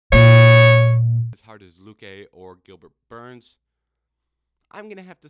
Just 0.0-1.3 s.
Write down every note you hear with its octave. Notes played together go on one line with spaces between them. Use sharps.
A#2 C#5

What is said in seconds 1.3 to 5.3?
as hard as Luque or Gilbert Burns? I'm going to have to